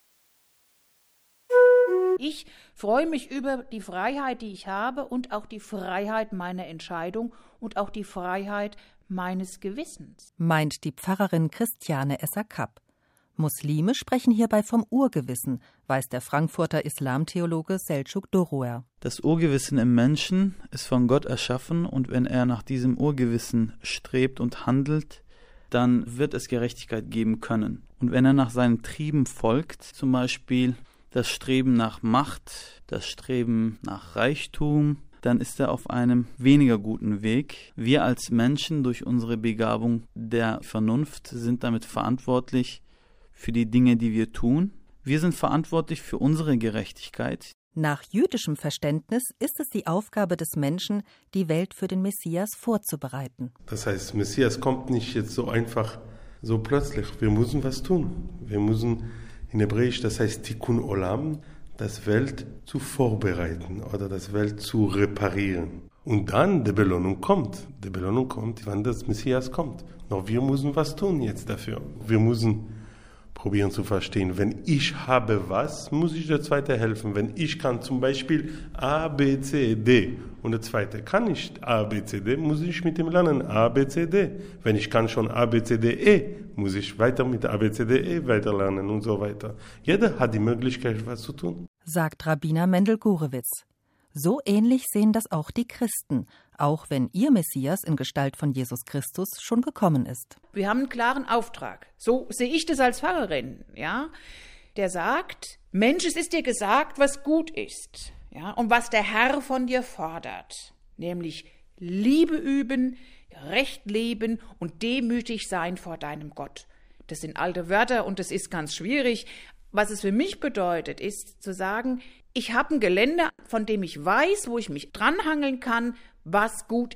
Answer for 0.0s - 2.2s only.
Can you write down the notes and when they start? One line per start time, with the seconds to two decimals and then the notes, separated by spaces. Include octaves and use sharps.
1.50 B4
1.87 F#4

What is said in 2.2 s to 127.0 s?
Ich freue mich über die Freiheit, die ich habe und auch die Freiheit meiner Entscheidung und auch die Freiheit meines Gewissens. Meint die Pfarrerin Christiane Esser-Kapp. Muslime sprechen hierbei vom Urgewissen, weiß der Frankfurter Islamtheologe Selçuk Doruer. Das Urgewissen im Menschen ist von Gott erschaffen und wenn er nach diesem Urgewissen strebt und handelt, dann wird es Gerechtigkeit geben können. Und wenn er nach seinen Trieben folgt, zum Beispiel das Streben nach Macht, das Streben nach Reichtum, dann ist er auf einem weniger guten Weg. Wir als Menschen durch unsere Begabung der Vernunft sind damit verantwortlich, für die Dinge, die wir tun. Wir sind verantwortlich für unsere Gerechtigkeit. Nach jüdischem Verständnis ist es die Aufgabe des Menschen, die Welt für den Messias vorzubereiten. Das heißt, Messias kommt nicht jetzt so einfach, so plötzlich. Wir müssen was tun. Wir müssen in Hebräisch, das heißt Tikkun Olam, das Welt zu vorbereiten oder das Welt zu reparieren. Und dann die Belohnung kommt. Die Belohnung kommt, wann das Messias kommt. Noch wir müssen was tun jetzt dafür. Wir müssen probieren zu verstehen. Wenn ich habe was, muss ich der Zweite helfen. Wenn ich kann zum Beispiel A, B, C, D und der Zweite kann nicht A, B, C, D, muss ich mit ihm lernen A, B, C, D. Wenn ich kann schon A, B, C, D, E, muss ich weiter mit A, B, C, D, E weiter lernen und so weiter. Jeder hat die Möglichkeit, was zu tun. Sagt Rabbiner Mendel Gurewitz. So ähnlich sehen das auch die Christen, auch wenn ihr Messias in Gestalt von Jesus Christus schon gekommen ist. Wir haben einen klaren Auftrag. So sehe ich das als Pfarrerin, ja. Der sagt, Mensch, es ist dir gesagt, was gut ist, ja, und was der Herr von dir fordert, nämlich Liebe üben, Recht leben und demütig sein vor deinem Gott. Das sind alte Wörter und das ist ganz schwierig. Was es für mich bedeutet, ist zu sagen, ich habe ein Gelände, von dem ich weiß, wo ich mich dranhangeln kann, was gut